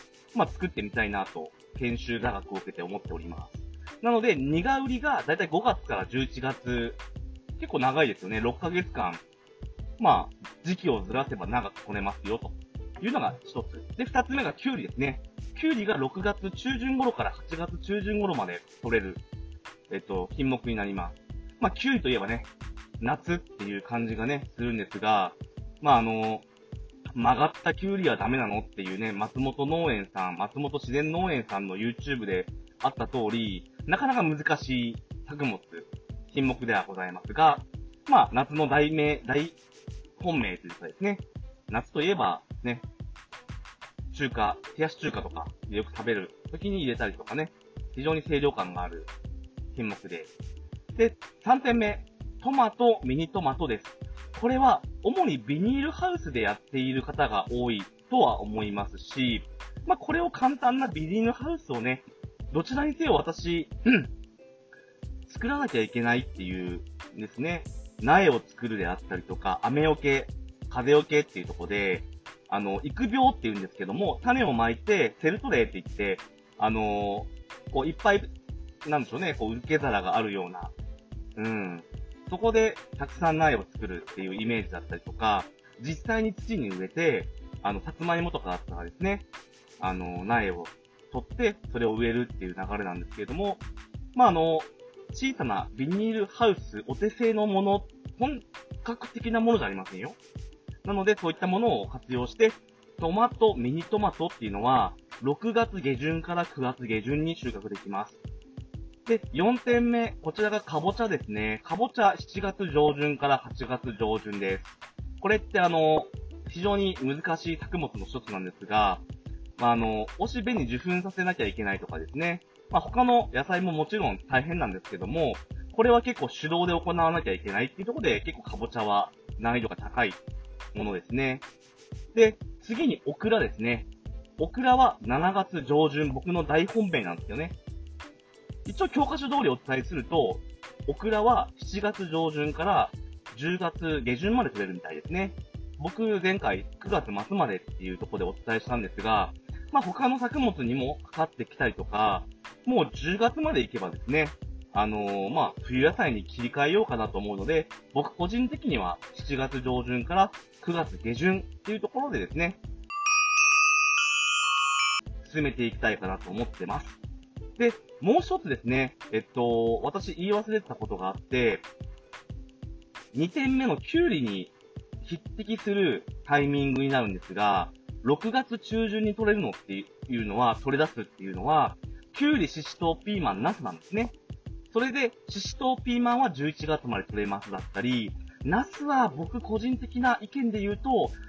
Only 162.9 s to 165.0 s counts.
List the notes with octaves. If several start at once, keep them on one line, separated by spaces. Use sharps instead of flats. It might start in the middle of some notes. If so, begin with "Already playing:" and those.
Already playing: D6
D#6 D#7
E7
D#6
F6 F#7
G7
C#6
F#7
D7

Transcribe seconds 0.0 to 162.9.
まあ、作ってみたいなと、研修座学を受けて思っております。なので、苦売りがだいたい5月から11月、結構長いですよね。6ヶ月間。まあ、時期をずらせば長くこねますよ、というのが一つ。で、二つ目がキュウリですね。キュウリが6月中旬頃から8月中旬頃まで取れる、えっと、品目になります。まあ、キュウリといえばね、夏っていう感じがね、するんですが、まあ、あの、曲がったキュウリはダメなのっていうね、松本農園さん、松本自然農園さんの YouTube で あった通り、なかなか難しい作物、品目ではございますが、まあ、夏の大名、大本命というかですね、夏といえば、ね、中華、冷やし中華とかでよく食べる時に入れたりとかね、非常に清涼感がある品目で。で、3点目、トマト、ミニトマトです。これは、主にビニールハウスでやっている方が多いとは思いますし、まあ、これを簡単なビニールハウスをね、どちらにせよ私、うん、作らなきゃいけないっていうですね、苗を作るであったりとか、雨よけ、風よけっていうとこで、あの、育苗って言うんですけども、種をまいて、セルトレーって言って、あのー、こう、いっぱい、なんでしょうね、こう、受け皿があるような、うん。そこで、たくさん苗を作るっていうイメージだったりとか、実際に土に植えて、あの、さつまいもとかだったらですね、あの、苗を取って、それを植えるっていう流れなんですけれども、まあ、あの、小さなビニールハウス、お手製のもの、本格的なものじゃありませんよ。なので、そういったものを活用して、トマト、ミニトマトっていうのは、6月下旬から9月下旬に収穫できます。で、4点目、こちらがかぼちゃですね。かぼちゃ7月上旬から8月上旬です。これってあの、非常に難しい作物の一つなんですが、まあ、あの、押し紅受粉させなきゃいけないとかですね。まあ、他の野菜ももちろん大変なんですけども、これは結構手動で行わなきゃいけないっていうところで結構かぼちゃは難易度が高いものですね。で、次にオクラですね。オクラは7月上旬、僕の大本命なんですよね。一応教科書通りお伝えすると、オクラは7月上旬から 10月下旬まで取れるみたいですね。僕前回9月末までっていうとこでお伝えしたんですが、まあ他の作物にもかかってきたりとか、もう10月まで行けばですね、あのー、まあ、冬野菜に切り替えようかなと思うので、僕個人的には7月上旬から9月下旬っていうところでですね、